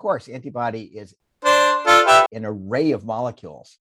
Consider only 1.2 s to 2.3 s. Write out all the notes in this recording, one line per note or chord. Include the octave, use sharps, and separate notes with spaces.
D4 C5
D4 F4 A4
G4 B4 E5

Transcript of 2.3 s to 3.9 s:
an array of molecules